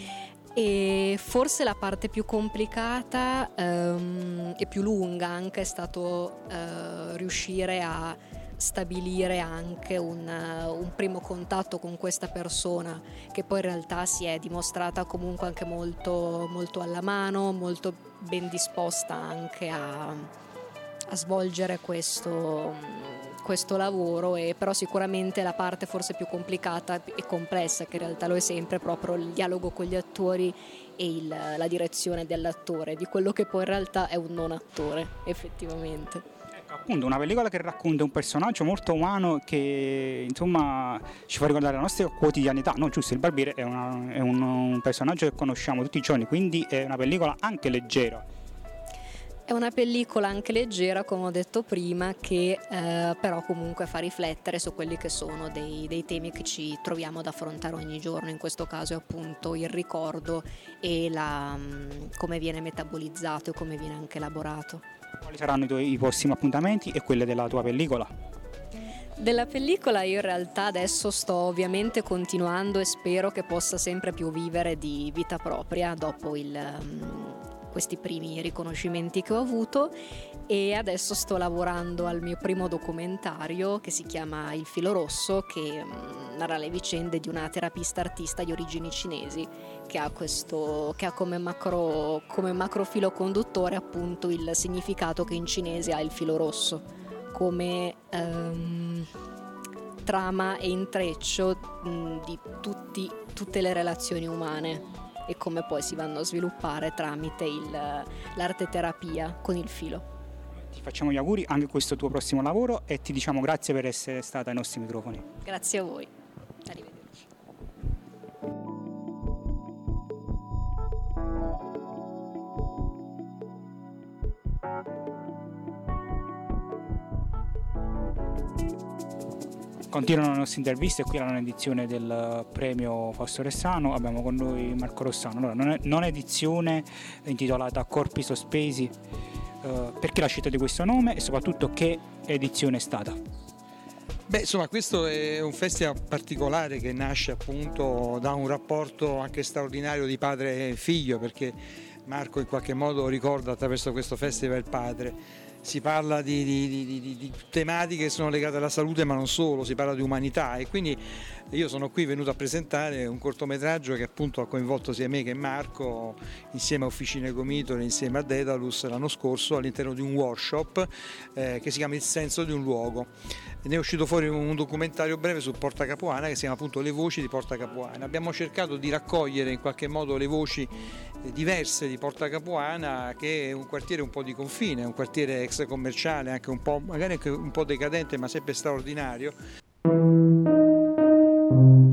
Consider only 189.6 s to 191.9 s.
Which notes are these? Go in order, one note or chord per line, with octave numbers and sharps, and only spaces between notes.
E3
D#4
D#4
C3